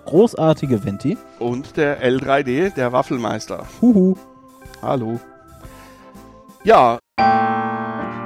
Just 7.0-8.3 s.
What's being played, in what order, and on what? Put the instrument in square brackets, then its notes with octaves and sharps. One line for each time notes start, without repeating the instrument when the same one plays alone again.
[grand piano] A#2 A3 E4 [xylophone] G5
[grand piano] A#2 G3 D4